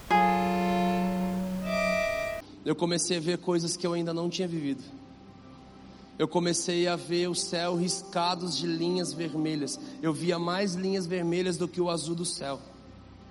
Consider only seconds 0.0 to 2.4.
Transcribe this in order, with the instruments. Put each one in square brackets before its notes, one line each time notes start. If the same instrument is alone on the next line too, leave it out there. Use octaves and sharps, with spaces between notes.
[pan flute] F#3 [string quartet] F4 A4 [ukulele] G#4
[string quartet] D#5 E5 D6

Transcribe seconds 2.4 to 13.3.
eu comecei a ver coisas que eu ainda não tinha vivido. Eu comecei a ver o céu riscados de linhas vermelhas. Eu via mais linhas vermelhas do que o azul do céu.